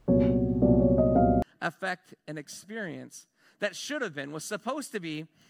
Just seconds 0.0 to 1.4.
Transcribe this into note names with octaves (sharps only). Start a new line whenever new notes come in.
C2 A#2 F#3 B3 C#5
C2 A#2 F#3 B3 D5
C#5
D#5
C2 A#2 F#3 B3 F5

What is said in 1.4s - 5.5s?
affect an experience that should have been was supposed to be